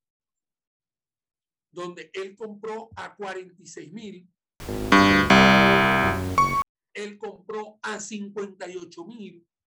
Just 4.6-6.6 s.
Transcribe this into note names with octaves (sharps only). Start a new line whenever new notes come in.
G#1
G2
D2
C2 G3
F#2
F#1 C#6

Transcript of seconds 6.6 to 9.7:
él compró a 58 mil,